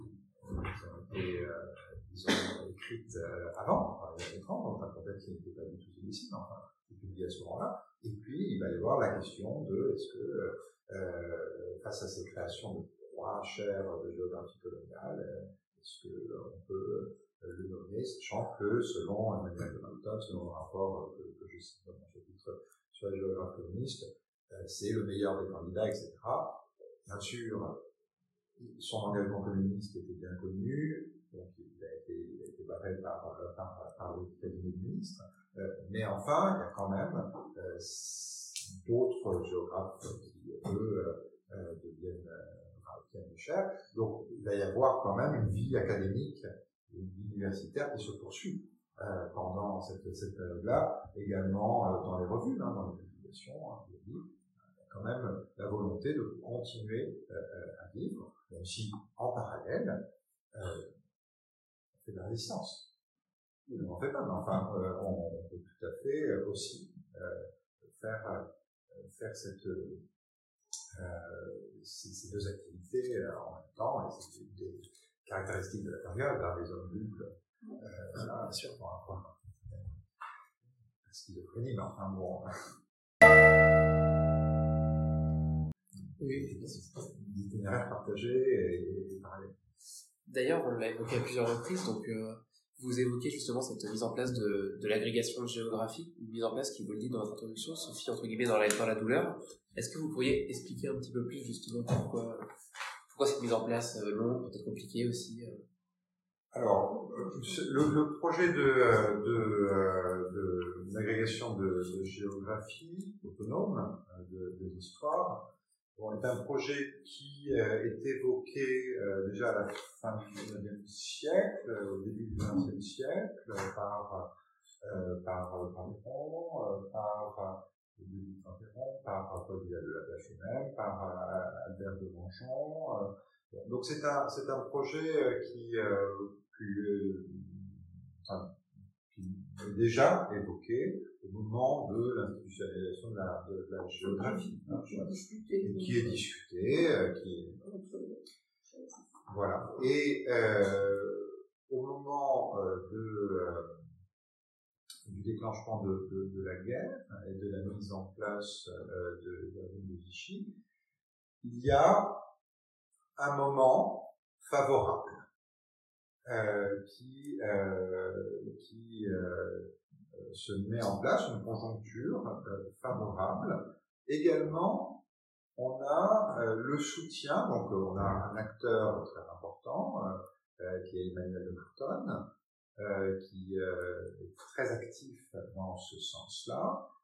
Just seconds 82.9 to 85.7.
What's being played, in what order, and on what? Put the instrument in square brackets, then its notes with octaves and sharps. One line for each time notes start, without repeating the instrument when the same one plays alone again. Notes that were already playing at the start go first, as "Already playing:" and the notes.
[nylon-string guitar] D#2 [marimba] A#4 A5 D#6 [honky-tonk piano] E5 [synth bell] B6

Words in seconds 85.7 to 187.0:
d'itinéraires partagés et, et parallèles. D'ailleurs, on l'a évoqué à plusieurs reprises, donc euh, vous évoquez justement cette mise en place de, de l'agrégation de géographie, une mise en place qui, vous le dit dans votre introduction, Sophie, entre guillemets, dans la, dans la douleur. Est-ce que vous pourriez expliquer un petit peu plus justement pourquoi, pourquoi cette mise en place euh, longue, peut-être compliquée aussi euh alors, le, projet de, de, de, de, de, géographie autonome, de, de l'histoire, Bon, est un projet qui euh, est évoqué euh, déjà à la fin du XIXe siècle, euh, au début du XXe siècle, par par par par par Paul Vidal de la Tâche même, par Albert de Manchon. donc c'est un c'est un projet qui, enfin, qui est déjà évoqué au moment de l'institutionnalisation de la, de, la géographie, hein, et qui est discuté, euh, qui est... Voilà. Et euh, au moment euh, de, euh, du déclenchement de, de, de, la guerre et de la mise en place euh, de de Vichy, il y a un moment favorable euh, qui, euh, qui euh, se met en place, une conjoncture favorable. Également, on a le soutien, donc on a un acteur très important qui est Emmanuel de Marton, qui est très actif dans ce sens-là.